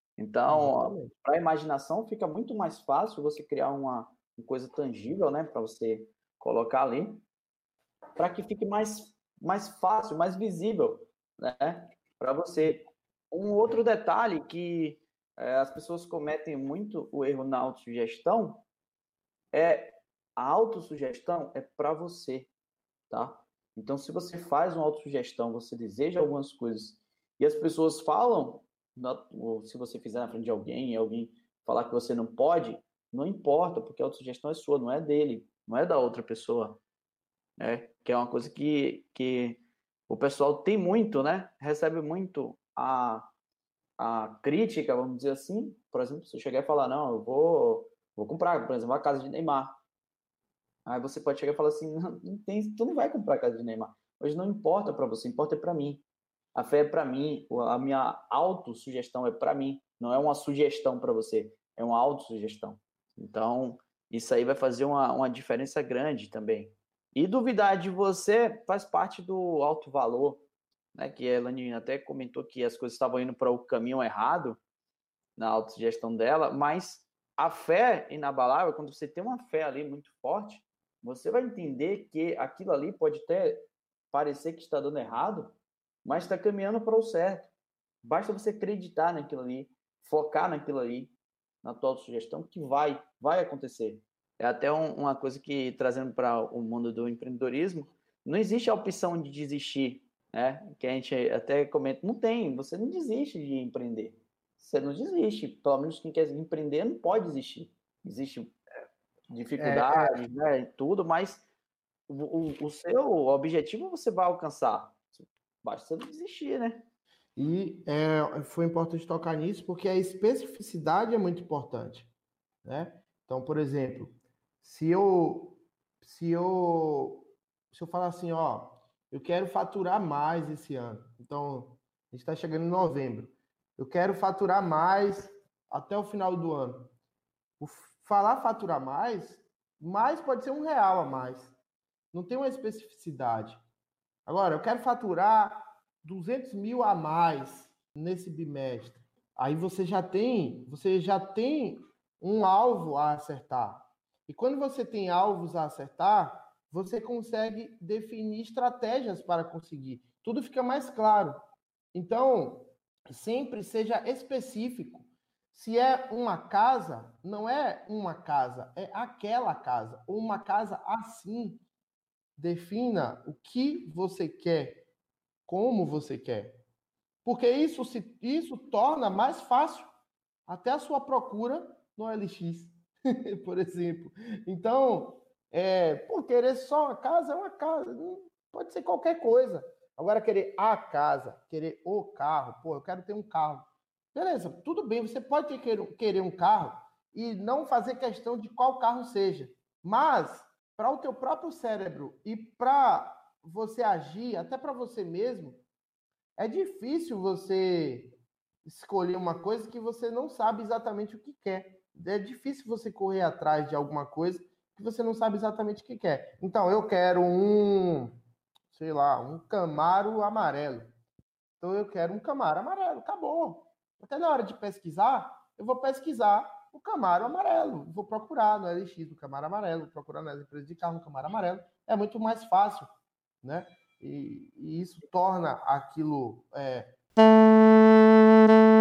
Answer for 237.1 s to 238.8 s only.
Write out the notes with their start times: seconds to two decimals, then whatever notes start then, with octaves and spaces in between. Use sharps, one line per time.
237.18 A3
238.48 A3